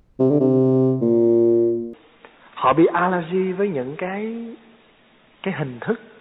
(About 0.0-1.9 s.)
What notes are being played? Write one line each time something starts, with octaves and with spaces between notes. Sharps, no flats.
C3
D3
C3
A#2